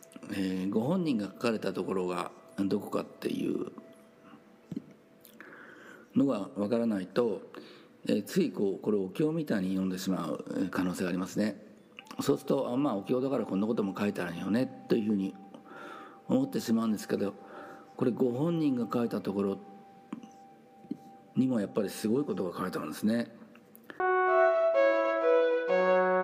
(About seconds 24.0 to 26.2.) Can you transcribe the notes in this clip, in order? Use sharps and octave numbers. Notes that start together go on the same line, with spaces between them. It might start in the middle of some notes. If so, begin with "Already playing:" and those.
Already playing: F#4
E5
E4 C#5
B4
F#3 C#5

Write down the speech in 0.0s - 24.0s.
えー、ご本人が書かれたところがどこかっていうのがわからないと、えー、ついこうこれお経みたいに読んでしまう可能性がありますね。そうするとあまあお経だからこんなことも書いてあるよねというふうに思ってしまうんですけどこれご本人が書いたところにもやっぱりすごいことが書いてあるんですね。